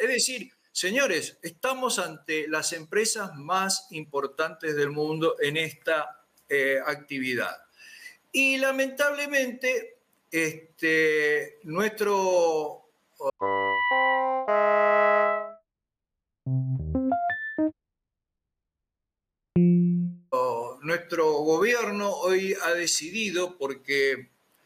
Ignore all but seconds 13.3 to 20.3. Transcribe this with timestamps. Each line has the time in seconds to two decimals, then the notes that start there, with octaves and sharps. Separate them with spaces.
13.41 G2 B5
13.91 C4
14.48 G#3 E5
16.46 C3
16.79 D#2
16.95 C4
17.12 F5
17.30 A6
17.58 D#4
19.56 F3